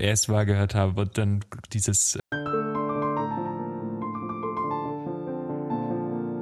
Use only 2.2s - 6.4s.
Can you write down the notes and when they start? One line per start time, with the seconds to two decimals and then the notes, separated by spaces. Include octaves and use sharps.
2.32 D3 G6
2.46 E6
2.53 A3
2.75 D4 C6
2.89 D6
2.95 D3
3.02 C6
3.16 A2 A#5
3.31 A5
3.37 F3
3.45 A#5
3.58 A#3
3.80 A2
4.02 D3 C6
4.15 D6
4.22 F3
4.29 D6
4.43 A3 C6
4.57 C6
4.64 D3
4.71 A5
4.85 D3
5.06 F3
5.27 C4
5.49 D3
5.70 A#2 A5
5.90 F3
6.12 A#3